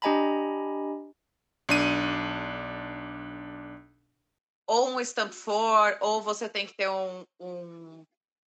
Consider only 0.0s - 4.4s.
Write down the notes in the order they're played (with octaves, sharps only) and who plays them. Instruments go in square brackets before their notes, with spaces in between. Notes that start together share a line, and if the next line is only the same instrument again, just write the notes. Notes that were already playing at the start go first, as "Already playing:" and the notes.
[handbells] D4 G4 D#5 G#5 A#5 B5
[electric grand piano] B1 D4 D#7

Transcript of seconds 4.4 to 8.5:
ou um Stamp for, ou você tem que ter um, um